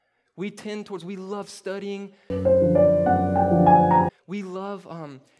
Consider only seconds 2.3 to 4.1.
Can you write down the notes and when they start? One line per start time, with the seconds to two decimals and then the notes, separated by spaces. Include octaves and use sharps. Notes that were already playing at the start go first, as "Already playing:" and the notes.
Already playing: F#2 B4
2.45 C5
2.61 D3 F3
2.75 D5
3.06 F#2 F#5
3.35 G5
3.51 D3 F3
3.66 G#5
3.91 A#5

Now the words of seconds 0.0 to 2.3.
We tend towards, we love studying,